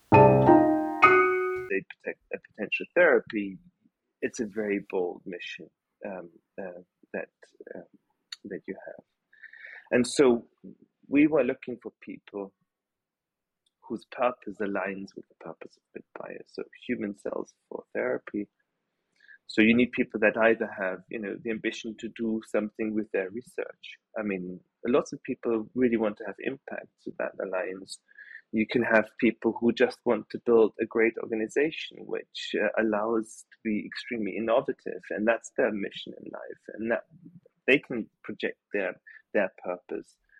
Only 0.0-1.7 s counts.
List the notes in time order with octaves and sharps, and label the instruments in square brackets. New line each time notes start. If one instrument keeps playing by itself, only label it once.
[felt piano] C2 C4 G#4 D5 A5 D#7
D#4 F4 G5 A#5
F#4 D#6 F#6 C7 C#7 D#7